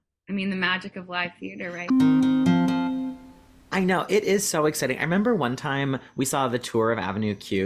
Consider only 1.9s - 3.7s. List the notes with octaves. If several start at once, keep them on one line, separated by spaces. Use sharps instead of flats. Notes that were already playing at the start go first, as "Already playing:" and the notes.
Already playing: C4
D#3
D#3
F3
F3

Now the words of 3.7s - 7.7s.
I know it is so exciting. I remember one time we saw the tour of Avenue Q.